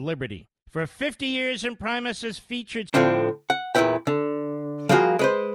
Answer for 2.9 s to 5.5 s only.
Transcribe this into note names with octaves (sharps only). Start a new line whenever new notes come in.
A2 D3 F3 C4 D4
F#5
E2 A#2 C#4 E4 B4 G5
D3
F3 G3 A#3 F4 F#4 G#4
G#3 B4 C5